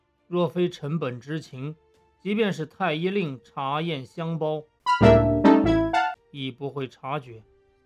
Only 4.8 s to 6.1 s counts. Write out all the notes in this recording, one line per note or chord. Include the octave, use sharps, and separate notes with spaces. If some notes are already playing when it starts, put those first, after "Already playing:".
B5 F6
C#2 A2 G3 A#3 D4 E5
G3 A3 C#4 D#4 A4
A1 E4 G#6
F5 F#5 A5